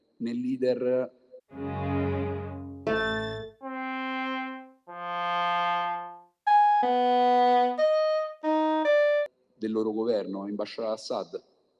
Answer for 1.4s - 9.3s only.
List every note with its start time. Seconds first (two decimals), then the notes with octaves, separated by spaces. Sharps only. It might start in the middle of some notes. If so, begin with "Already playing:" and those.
1.52 F#2 C#3 G#3
2.87 A1 A3 A6
3.64 C4
4.90 F3
6.47 G#5
6.83 B3
7.79 D#5
8.44 D#4
8.85 D5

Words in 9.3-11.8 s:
del loro governo, in Bashar al-Assad.